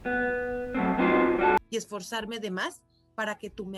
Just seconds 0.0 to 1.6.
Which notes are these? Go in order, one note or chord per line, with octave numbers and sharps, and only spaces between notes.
B3
F#3 A3 C4
B3 C4 D#4 F4 F#4 C5
G3 F#4 A4